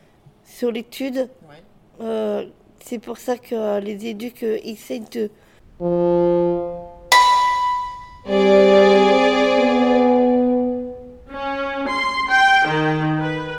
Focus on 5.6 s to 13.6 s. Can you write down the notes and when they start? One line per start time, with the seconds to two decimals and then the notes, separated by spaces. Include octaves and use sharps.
5.82 F3
7.12 B5
8.28 G3 C4 G#4 D5
9.59 B3
11.31 C#4
11.89 C6
12.30 G5
12.67 D#3
13.21 B4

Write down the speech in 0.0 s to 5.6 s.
solitude. Ouais. Euh, c'est pour ça que les éduques euh, essayent de,